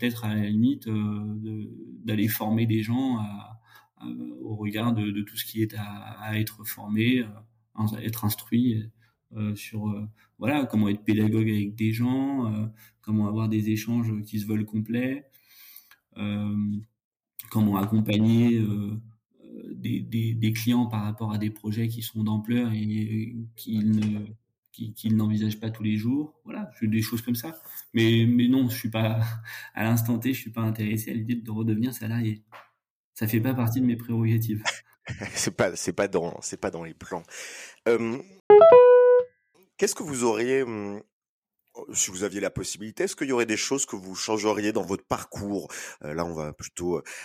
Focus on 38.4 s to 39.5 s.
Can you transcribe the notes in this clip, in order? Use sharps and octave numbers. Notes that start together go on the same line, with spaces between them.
G#4
E5
B4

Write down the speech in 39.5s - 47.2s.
qu'est-ce que vous auriez, hum, si vous aviez la possibilité, est-ce qu'il y aurait des choses que vous changeriez dans votre parcours? Euh, Là, on va plutôt euh,